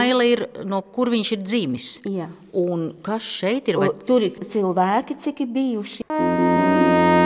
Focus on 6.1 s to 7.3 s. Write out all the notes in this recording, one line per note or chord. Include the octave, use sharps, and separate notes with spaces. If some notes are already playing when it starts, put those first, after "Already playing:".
Already playing: D#4
F2
F2
F#2
F2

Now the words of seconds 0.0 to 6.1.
aila ir, no kur viņš ir dzimis. Jā. Un kas šeit ir? Vai... Tur ir cilvēki, cik ir bijuši.